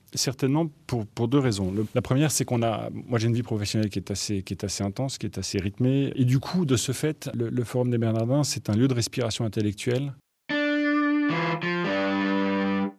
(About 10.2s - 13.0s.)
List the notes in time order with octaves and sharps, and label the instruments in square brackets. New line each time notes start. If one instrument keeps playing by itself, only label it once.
[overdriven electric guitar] D4
E3 F4
F3
G3 D4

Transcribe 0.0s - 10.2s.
Certainement pour, pour, deux raisons. la première, c'est qu'on a. Moi, j'ai une vie professionnelle qui est, assez, qui est assez intense, qui est assez rythmée. Et du coup, de ce fait, le, Forum des Bernardins, c'est un lieu de respiration intellectuelle